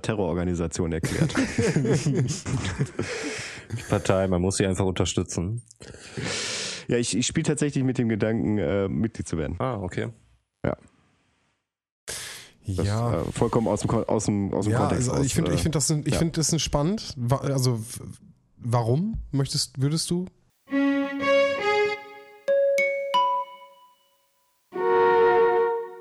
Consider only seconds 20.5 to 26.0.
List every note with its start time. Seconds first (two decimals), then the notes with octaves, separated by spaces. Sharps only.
20.72 C#4
21.22 C#5
21.60 G#4
22.48 C#5
22.78 C#7
23.14 B5
24.78 F#4 A#4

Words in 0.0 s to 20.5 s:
Terrororganisation erklärt. die Partei, man muss sie einfach unterstützen. Ja, ich, ich spiele tatsächlich mit dem Gedanken, äh, Mitglied zu werden. Ah, okay. Ja. Das, ja. Äh, vollkommen aus dem, aus dem, aus dem ja, Kontext. Also ich finde äh, ich find das, ich ja. find das spannend. Also, warum möchtest, würdest du?